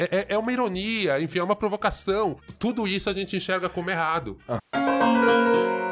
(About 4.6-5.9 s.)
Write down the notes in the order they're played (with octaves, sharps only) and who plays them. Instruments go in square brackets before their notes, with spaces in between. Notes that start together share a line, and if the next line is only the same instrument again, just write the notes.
[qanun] C#4 [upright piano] F5
[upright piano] C5
[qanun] A#3 [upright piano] C5
[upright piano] B4
A#4
[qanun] A#3 [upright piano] B4
[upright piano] A#4
[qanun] F#3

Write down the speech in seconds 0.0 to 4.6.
É, é- é uma ironia, enfim, é uma provocação. Tudo isso a gente enxerga como errado.